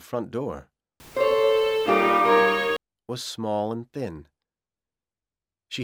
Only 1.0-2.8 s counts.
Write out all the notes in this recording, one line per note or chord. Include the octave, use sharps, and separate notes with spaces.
A4 C5 C#5
G3 A#3 D#4 F4 G4
D#4 A#4 C#5